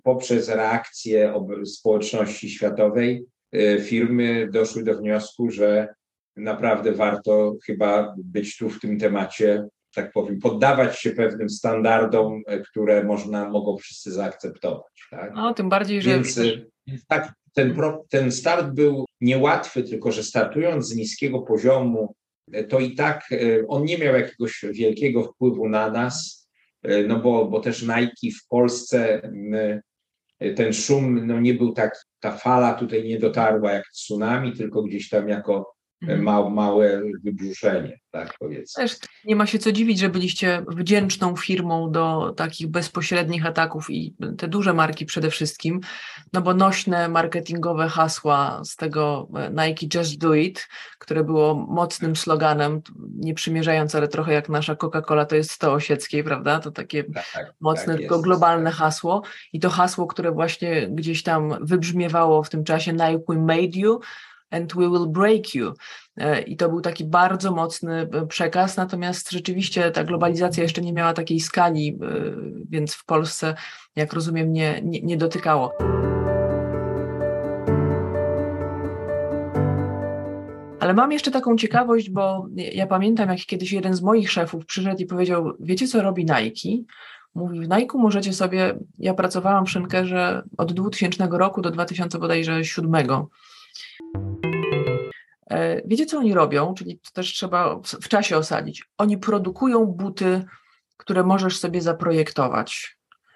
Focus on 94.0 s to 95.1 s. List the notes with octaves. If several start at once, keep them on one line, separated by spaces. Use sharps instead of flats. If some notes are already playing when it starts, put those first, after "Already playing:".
Already playing: E4
G2
E3 F#4
G4
A4
D3 B4
C3 B4